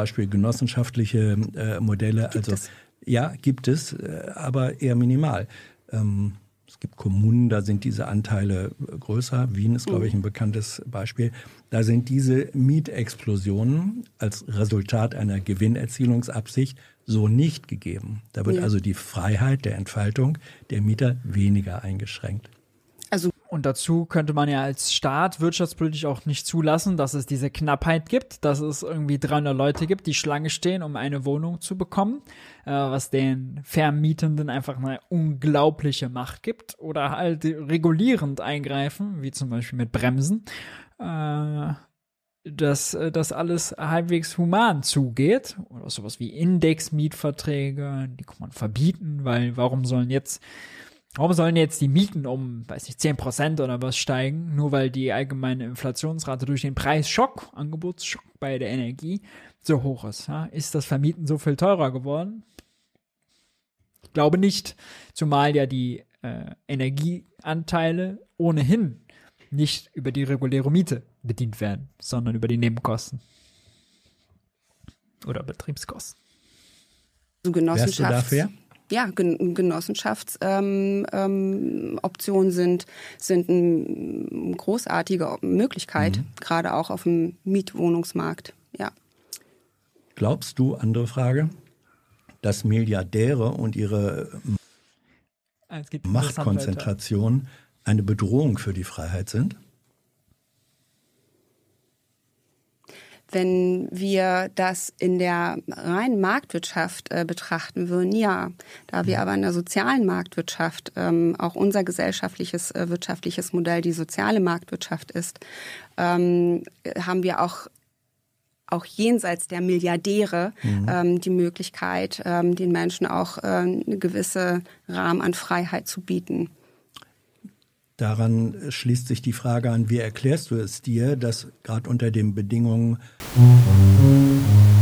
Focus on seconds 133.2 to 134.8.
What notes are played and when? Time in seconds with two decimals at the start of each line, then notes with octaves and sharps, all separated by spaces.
133.35 B2
133.66 G2
134.00 C#3
134.43 G#2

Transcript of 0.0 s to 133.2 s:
Beispiel genossenschaftliche äh, Modelle, Gibt also es? Ja, gibt es, äh, aber eher minimal. Ähm, es gibt Kommunen, da sind diese Anteile größer. Wien ist, glaube ich, ein bekanntes Beispiel. Da sind diese Mietexplosionen als Resultat einer Gewinnerzielungsabsicht so nicht gegeben. Da wird ja. also die Freiheit der Entfaltung der Mieter weniger eingeschränkt. Und dazu könnte man ja als Staat wirtschaftspolitisch auch nicht zulassen, dass es diese Knappheit gibt, dass es irgendwie 300 Leute gibt, die Schlange stehen, um eine Wohnung zu bekommen, äh, was den Vermietenden einfach eine unglaubliche Macht gibt oder halt regulierend eingreifen, wie zum Beispiel mit Bremsen, äh, dass äh, das alles halbwegs human zugeht. Oder sowas wie Indexmietverträge, die kann man verbieten, weil warum sollen jetzt Warum sollen jetzt die Mieten um, weiß nicht, zehn Prozent oder was steigen, nur weil die allgemeine Inflationsrate durch den Preisschock, Angebotsschock bei der Energie so hoch ist? Ja? Ist das Vermieten so viel teurer geworden? Ich glaube nicht, zumal ja die äh, Energieanteile ohnehin nicht über die reguläre Miete bedient werden, sondern über die Nebenkosten oder Betriebskosten. So Wärst du dafür? Ja, Genossenschaftsoptionen ähm, ähm, sind, sind eine großartige Möglichkeit, mhm. gerade auch auf dem Mietwohnungsmarkt. Ja. Glaubst du, andere Frage, dass Milliardäre und ihre Machtkonzentration eine Bedrohung für die Freiheit sind? Wenn wir das in der reinen Marktwirtschaft äh, betrachten würden, ja. Da wir aber in der sozialen Marktwirtschaft ähm, auch unser gesellschaftliches, äh, wirtschaftliches Modell die soziale Marktwirtschaft ist, ähm, haben wir auch auch jenseits der Milliardäre mhm. ähm, die Möglichkeit, ähm, den Menschen auch äh, eine gewisse Rahmen an Freiheit zu bieten. Daran schließt sich die Frage an, wie erklärst du es dir, dass gerade unter den Bedingungen